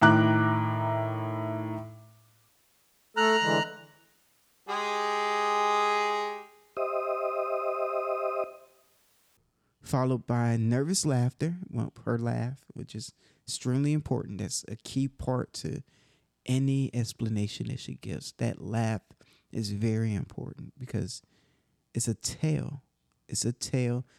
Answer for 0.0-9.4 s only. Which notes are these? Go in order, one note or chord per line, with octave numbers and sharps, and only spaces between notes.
A2 D#3 E4 A#5 D6 F#6
A3 A4 A#5 F6 F#6
D3 E3 G#3
G#3 G4 G#4
G4 C5 D#5 E5 D#6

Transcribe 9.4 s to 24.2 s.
followed by nervous laughter, well, her laugh, which is extremely important. That's a key part to any explanation that she gives. That laugh is very important because it's a tale. It's a tale